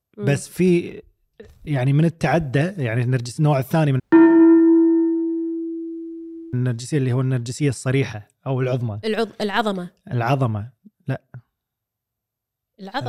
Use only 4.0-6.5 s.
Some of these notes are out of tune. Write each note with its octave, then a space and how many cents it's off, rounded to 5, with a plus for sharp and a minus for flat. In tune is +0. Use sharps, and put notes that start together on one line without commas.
E4 +5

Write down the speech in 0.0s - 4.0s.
بس في يعني من التعدى يعني النرجس النوع الثاني من